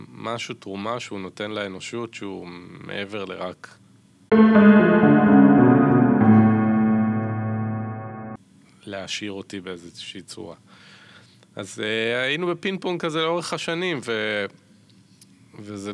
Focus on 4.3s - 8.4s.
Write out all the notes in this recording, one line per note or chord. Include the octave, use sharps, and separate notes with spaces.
A3
G#3
F3
D3
C#3
B2
B2
A2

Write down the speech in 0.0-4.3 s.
משהו, תרומה שהוא נותן לאנושות, שהוא מעבר לרק